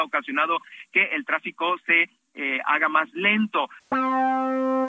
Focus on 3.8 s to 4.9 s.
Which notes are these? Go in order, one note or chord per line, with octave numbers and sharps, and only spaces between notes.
C4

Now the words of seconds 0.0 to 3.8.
ha ocasionado que el tráfico se eh, haga más lento.